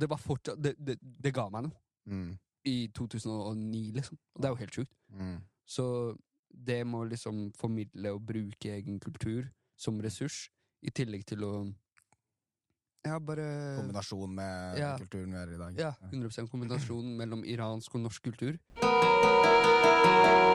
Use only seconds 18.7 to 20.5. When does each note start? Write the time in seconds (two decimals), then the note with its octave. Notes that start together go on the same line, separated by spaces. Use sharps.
18.82 B3 A#4
19.02 F#3
19.23 B3
19.43 E4
19.64 B3
19.83 E4
20.04 F#3
20.24 E4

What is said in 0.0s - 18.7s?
det var fortsatt det, det, det ga meg noe. Mm. I 2009, liksom. Og det er jo helt sjukt. Mm. Så det må liksom formidle og bruke egen kultur som ressurs, i tillegg til å bare Kombinasjon med Ja. kulturen vi er i dag. Ja, 100% kombinasjon mellom iransk og norsk kultur.